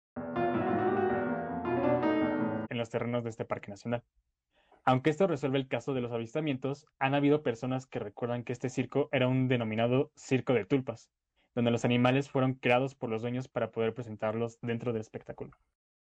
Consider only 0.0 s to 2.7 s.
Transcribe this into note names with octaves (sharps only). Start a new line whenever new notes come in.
E2
E2 F4
G#2 E4
F#4
F4
G#2
F#4
G4
A#3
F#4
E2
A#3
F2
B2 F4
C#4
B2 D4
A3 D#4
E2
A2